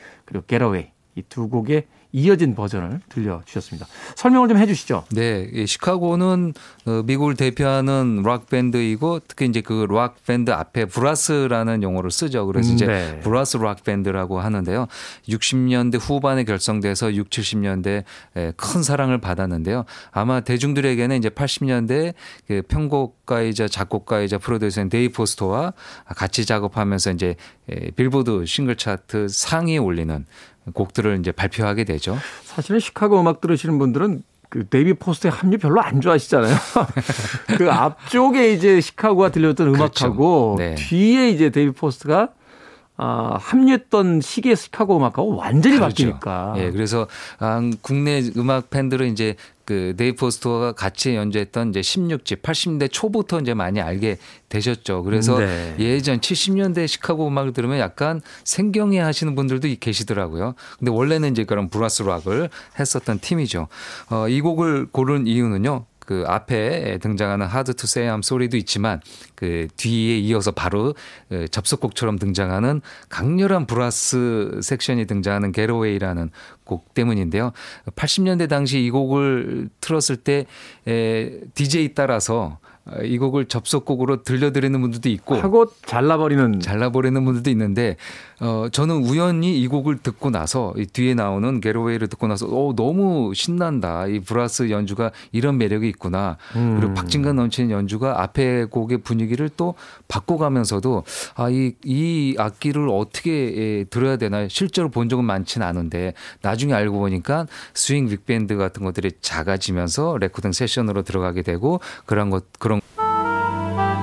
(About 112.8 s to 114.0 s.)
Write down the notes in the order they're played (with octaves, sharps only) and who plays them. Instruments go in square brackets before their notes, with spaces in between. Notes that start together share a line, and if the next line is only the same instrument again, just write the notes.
[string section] G2 F3 A3 E4 [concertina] A4
[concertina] A#4
G4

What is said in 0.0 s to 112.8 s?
그리고 Get Away 이 두 곡의 이어진 버전을 들려주셨습니다. 설명을 좀 해주시죠. 네, 이 시카고는 어, 미국을 대표하는 락 밴드이고 특히 이제 그 락 밴드 앞에 브라스라는 용어를 쓰죠. 그래서 음, 이제 네. 브라스 락 밴드라고 하는데요. 60년대 후반에 결성돼서 6, 70년대 큰 사랑을 받았는데요. 아마 대중들에게는 이제 80년대 그 편곡가이자 작곡가이자 프로듀서인 데이빗 포스터와 같이 작업하면서 이제 에, 빌보드 싱글 차트 상위에 올리는 곡들을 이제 발표하게 되죠. 사실은 시카고 음악 들으시는 분들은 그 데이빗 포스터의 합류 별로 안 좋아하시잖아요. 그 앞쪽에 이제 시카고가 들려줬던 음악하고 그렇죠. 네. 뒤에 이제 데이빗 포스터가 아, 합류했던 시기의 시카고 음악하고 완전히 다르죠. 바뀌니까. 예, 그래서 아, 국내 음악 팬들은 이제 그 데이빗 포스터가 같이 연주했던 이제 16집 80년대 초부터 이제 많이 알게 되셨죠. 그래서 네. 예전 70년대 시카고 음악을 들으면 약간 생경해 하시는 분들도 계시더라고요. 근데 원래는 이제 그런 브라스 락을 했었던 팀이죠. 어, 이 곡을 고른 이유는요. 그 앞에 등장하는 Hard to Say I'm Sorry도 있지만 그 뒤에 이어서 바로 그 접속곡처럼 등장하는 강렬한 브라스 섹션이 등장하는 Get Away라는 곡 때문인데요. 80년대 당시 이 곡을 틀었을 때 에, DJ 따라서 이 곡을 접속곡으로 들려드리는 분들도 있고 하고 잘라버리는 잘라버리는 분들도 있는데 어 저는 우연히 이 곡을 듣고 나서 이 뒤에 나오는 Get Away를 듣고 나서 어 너무 신난다 이 브라스 연주가 이런 매력이 있구나 음. 그리고 박진감 넘치는 연주가 앞에 곡의 분위기를 또 바꿔가면서도 아 이 이 악기를 어떻게 예, 들어야 되나 실제로 본 적은 많지는 않은데 나중에 나중에 알고 보니까 스윙 빅밴드 같은 것들이 작아지면서 레코딩 세션으로 들어가게 되고 그런 것 그런